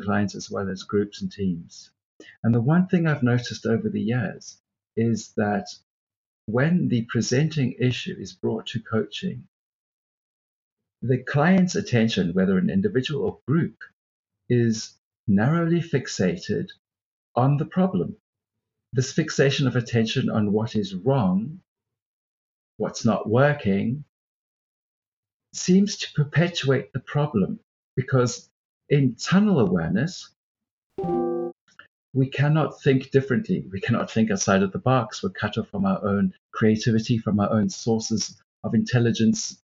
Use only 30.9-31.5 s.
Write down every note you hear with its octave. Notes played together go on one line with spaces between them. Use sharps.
G4
F3
F4
B3